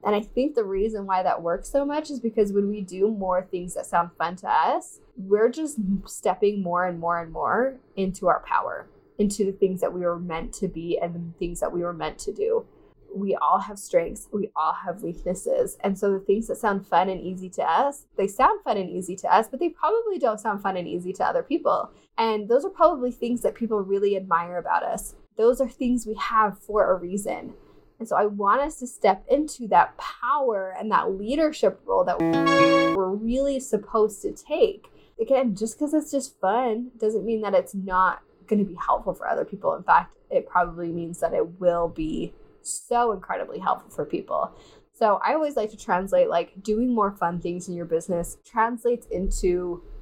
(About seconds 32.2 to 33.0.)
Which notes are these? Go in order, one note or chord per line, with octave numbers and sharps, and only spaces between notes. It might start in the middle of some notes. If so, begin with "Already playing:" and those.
Already playing: E3
C#4
C#5 C#6
E3